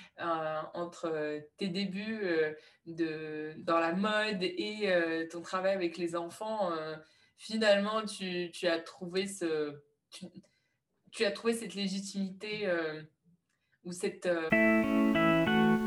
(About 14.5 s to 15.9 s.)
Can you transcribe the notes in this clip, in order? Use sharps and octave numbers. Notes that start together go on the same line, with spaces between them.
A3 E4 E5
C#4
E3 E4 E5
A3 F#4 F#5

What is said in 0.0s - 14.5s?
euh, entre tes débuts de, dans la mode et ton travail avec les enfants, finalement, tu, as trouvé ce, tu, as trouvé cette légitimité ou cette,